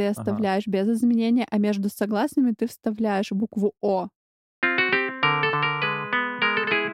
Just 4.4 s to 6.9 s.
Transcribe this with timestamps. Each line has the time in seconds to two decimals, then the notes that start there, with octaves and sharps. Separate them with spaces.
4.63 C4 F4
4.78 F#4
4.93 C4 G4
5.23 D3 A#4
5.43 A4
5.53 D3
5.63 A#4
5.82 G#3 B4
6.13 B3
6.42 G#3 A#4
6.57 A4
6.67 A4
6.71 E4 G#4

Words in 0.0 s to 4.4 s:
ты Ага. оставляешь без изменения, а между согласными ты вставляешь букву О.